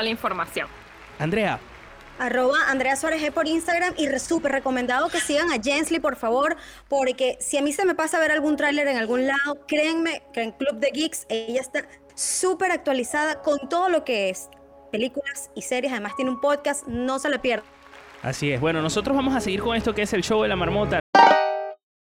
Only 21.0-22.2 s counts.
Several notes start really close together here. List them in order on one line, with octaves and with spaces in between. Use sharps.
G4 A#5 A4 F#5 D#5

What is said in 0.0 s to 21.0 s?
la información. Andrea, Arroba Andrea Suárez G por Instagram y re- súper recomendado que sigan a Jensley, por favor, porque si a mí se me pasa a ver algún tráiler en algún lado, créanme que en Club de Geeks ella está súper actualizada con todo lo que es películas y series, además tiene un podcast, no se le pierdan. Así es. Bueno, nosotros vamos a seguir con esto que es el show de la marmota.